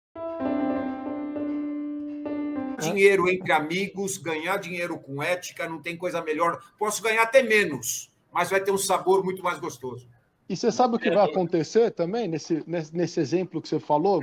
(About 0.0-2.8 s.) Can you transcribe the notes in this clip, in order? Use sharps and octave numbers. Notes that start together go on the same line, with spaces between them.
E4
C4
D4
C4
D4
C4
D4
D4
D4
C4